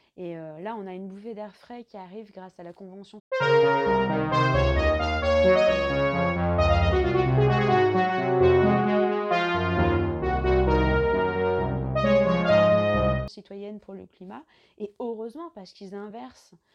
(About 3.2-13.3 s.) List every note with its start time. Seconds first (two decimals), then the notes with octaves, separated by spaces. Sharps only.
3.32 C5
3.40 C#3 A#4
3.63 C#3
3.86 C2
4.09 D#3
4.31 C3 C5
4.53 C#2 C#5
4.76 D#2 D#5
4.99 D#2 F5
5.22 D#2 C#5
5.44 F#3
5.55 D#5
5.67 C#2 C#5
5.89 C#3
6.12 F2
6.35 F2
6.58 C#2 D#5
6.69 F5
6.81 C#2 D#5
6.92 F#4
7.03 C2 F4
7.14 F#4
7.26 C3
7.37 G#4
7.49 G#3 F#4
7.58 G#4
7.68 G#2 F#4
7.94 F#3 F#4
8.09 F#4
8.17 C3
8.40 F2 F#4
8.62 G#3
8.85 G#3
9.08 G#3
9.30 F3 F4
9.54 F#2
9.77 D#2
9.99 D#2
10.21 C2 F#4
10.44 C2 F#4
10.67 D#3 A#4
10.90 D#2
11.12 F#2
11.35 F#2
11.58 C2
11.80 C2
11.95 D#5
12.03 G#3 C#5
12.25 F3 C#5
12.44 F5
12.48 G#2 D#5
12.71 G#2
12.93 C2